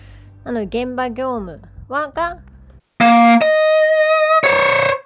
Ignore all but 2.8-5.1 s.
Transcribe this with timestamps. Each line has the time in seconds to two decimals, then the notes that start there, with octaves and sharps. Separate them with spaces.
3.01 A#3
3.42 D#5
4.44 C5 C#5